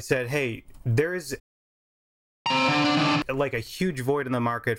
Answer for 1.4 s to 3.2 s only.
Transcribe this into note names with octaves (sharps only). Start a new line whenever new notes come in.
C4 A#5
D3
D4
D#3 D4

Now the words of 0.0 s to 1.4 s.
said, hey, there's